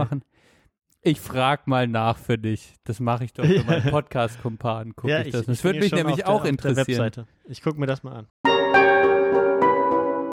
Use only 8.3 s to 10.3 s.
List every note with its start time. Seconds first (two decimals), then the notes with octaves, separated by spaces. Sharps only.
8.45 C#4 G4 A#4 C#5 A#5
8.74 C#4 G4 A#4 C#5 G5
9.03 C#4 G4 A#4 C#5
9.32 C#4 G4 A#4 C#5
9.61 C#4 E4 B4 B5
9.91 C#4 E4 B4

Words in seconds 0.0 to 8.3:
machen. Ich frag mal nach für dich. Das mache ich doch für meinen Podcast-Kumpan. Guck ich, das. Das bin würde mich nämlich auch der, der interessieren. Ich gucke mir das mal an.